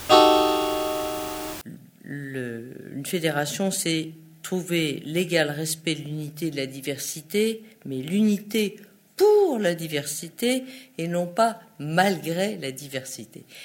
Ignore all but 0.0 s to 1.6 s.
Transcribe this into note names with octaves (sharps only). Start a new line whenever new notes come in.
D#4 F#4 G4 A4